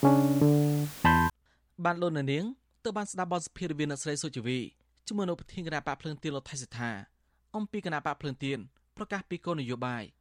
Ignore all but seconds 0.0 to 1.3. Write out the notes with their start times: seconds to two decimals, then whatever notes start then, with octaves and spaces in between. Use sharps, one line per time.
0.03 C#3 C#4 D4
0.41 D3
1.04 E2 A5 B5 C6 G6